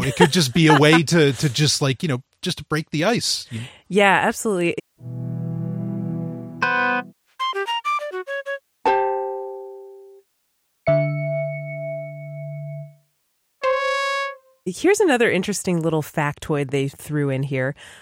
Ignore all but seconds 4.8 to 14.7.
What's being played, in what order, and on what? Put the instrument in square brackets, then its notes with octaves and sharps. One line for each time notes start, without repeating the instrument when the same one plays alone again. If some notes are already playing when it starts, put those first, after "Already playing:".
[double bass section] B2 E3 G3
[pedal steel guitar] B3 B4 C5
[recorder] C6
G4
A#5
D6
D5
F#4
C#5
C#5
[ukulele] G4 C5 A5
[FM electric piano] D3 E5 C#7
[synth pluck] C5 [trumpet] C#5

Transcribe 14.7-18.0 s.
Here's another interesting little factoid they threw in here.